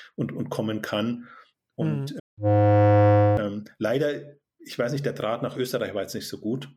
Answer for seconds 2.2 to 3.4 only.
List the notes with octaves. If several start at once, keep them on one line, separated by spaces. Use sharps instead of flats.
G#2